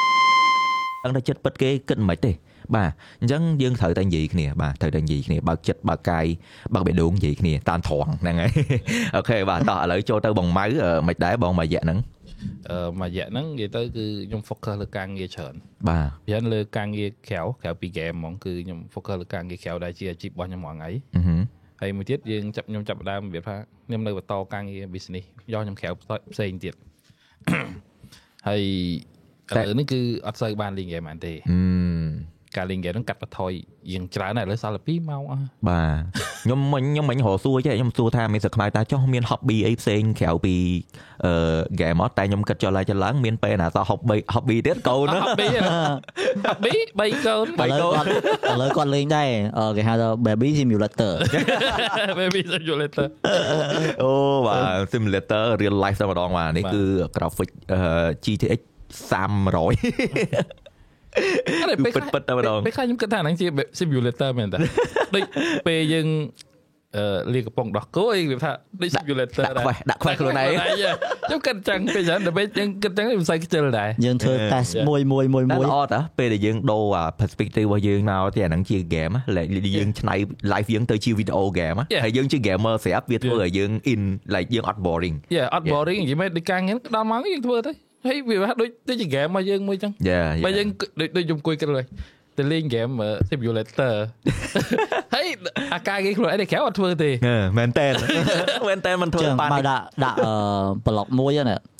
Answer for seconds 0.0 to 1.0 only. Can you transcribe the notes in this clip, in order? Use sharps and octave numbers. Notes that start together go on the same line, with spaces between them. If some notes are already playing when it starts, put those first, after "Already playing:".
Already playing: C6